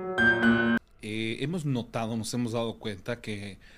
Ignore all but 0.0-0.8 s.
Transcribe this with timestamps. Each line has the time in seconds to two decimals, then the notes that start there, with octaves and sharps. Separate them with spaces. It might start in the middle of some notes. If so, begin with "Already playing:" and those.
Already playing: F#3
0.18 A#2 G6
0.42 A#2 F#6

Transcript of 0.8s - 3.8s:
eh, hemos notado, nos hemos dado cuenta que